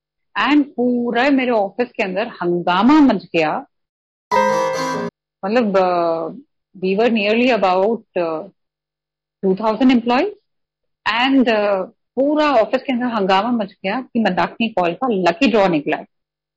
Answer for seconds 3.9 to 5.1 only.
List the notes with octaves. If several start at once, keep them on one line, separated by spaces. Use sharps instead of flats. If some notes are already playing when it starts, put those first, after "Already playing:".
G#3 C5 A#5 B5
D#3 E3
D#3 E3 C4
A#1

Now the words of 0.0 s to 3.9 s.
एंड पूरा मेरे ऑफ़िस के अंदर हंगामा मच गया।